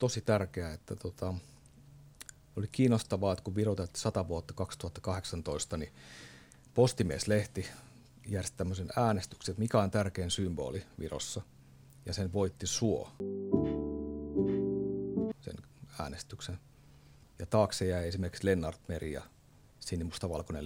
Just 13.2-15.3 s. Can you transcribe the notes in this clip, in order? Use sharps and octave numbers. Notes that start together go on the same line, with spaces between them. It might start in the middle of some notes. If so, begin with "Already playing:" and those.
Already playing: G2 G3 B3
D2 D3 A3 E4
B2 G3 D4
A3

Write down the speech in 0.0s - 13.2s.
tosi tärkeää, että tota, oli kiinnostavaa, että kun virotettiin 100 vuotta 2018, niin Postimieslehti järjesti tämmöisen äänestyksen, että mikä on tärkein symboli Virossa. Ja sen voitti Suo,